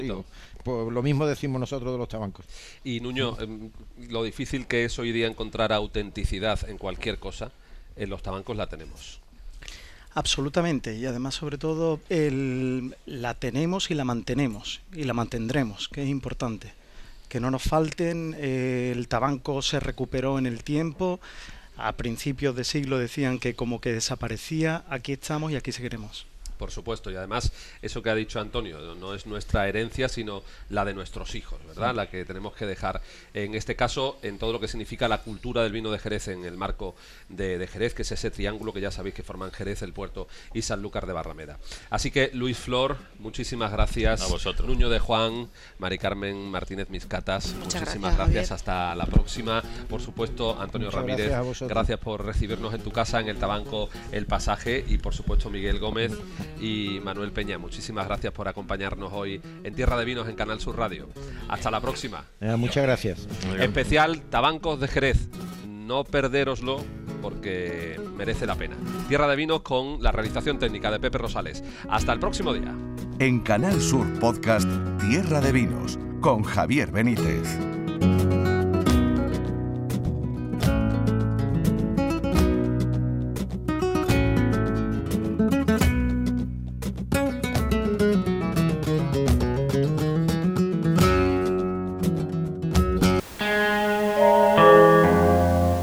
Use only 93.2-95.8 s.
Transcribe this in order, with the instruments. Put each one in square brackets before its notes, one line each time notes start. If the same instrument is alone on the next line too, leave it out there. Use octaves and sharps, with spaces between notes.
[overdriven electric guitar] G#3
[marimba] D5 E5 A#5
[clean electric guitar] E3 [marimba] G#4 C5
[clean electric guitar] F2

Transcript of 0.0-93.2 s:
hijos. Pues lo mismo decimos nosotros de los tabancos. Y Nuño, em, lo difícil que es hoy día encontrar autenticidad en cualquier cosa, en los tabancos la tenemos. Absolutamente, y además sobre todo el- la tenemos y la mantenemos, y la mantendremos, que es importante. Que no nos falten, eh, el tabanco se recuperó en el tiempo, a principios de siglo decían que como que desaparecía, aquí estamos y aquí seguiremos. Por supuesto, y además eso que ha dicho Antonio, no es nuestra herencia, sino la de nuestros hijos, ¿verdad? La que tenemos que dejar, en este caso, en todo lo que significa la cultura del vino de Jerez en el marco de, de Jerez, que es ese triángulo que ya sabéis que forman Jerez, el puerto y Sanlúcar de Barrameda. Así que, Luis Flor, muchísimas gracias. A vosotros. Nuño de Juan, Mari Carmen Martínez Miscatas, Muchas muchísimas gracias. Hasta la próxima. Por supuesto, Antonio Muchas Ramírez, gracias a vosotros. gracias por recibirnos en tu casa, en el Tabanco El Pasaje, y por supuesto Miguel Gómez y Manuel Peña. Muchísimas gracias por acompañarnos hoy en Tierra de Vinos en Canal Sur Radio. Hasta la próxima. Eh, muchas gracias. Especial Tabancos de Jerez. No perderoslo porque merece la pena. Tierra de Vinos con la realización técnica de Pepe Rosales. Hasta el próximo día. En Canal Sur Podcast Tierra de Vinos con Javier Benítez.